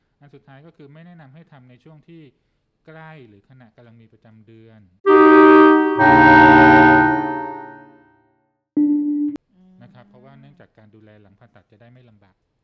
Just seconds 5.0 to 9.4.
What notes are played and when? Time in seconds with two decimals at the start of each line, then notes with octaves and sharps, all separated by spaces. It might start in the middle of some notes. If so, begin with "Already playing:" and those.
5.06 D#4 F#4 G4
5.97 D#2 A2 C#3 D4 D#4
8.77 D4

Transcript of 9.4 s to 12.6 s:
อืมนะครับ เพราะว่าเนื่องจากการดูแลหลังผ่าตัดจะได้ไม่ลำบาก